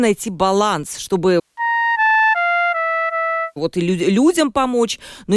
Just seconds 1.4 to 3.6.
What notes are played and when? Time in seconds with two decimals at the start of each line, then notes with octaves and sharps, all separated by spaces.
1.59 A#5
1.97 A5
2.35 F5
2.74 E5
3.11 E5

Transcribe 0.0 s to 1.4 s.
найти баланс, чтобы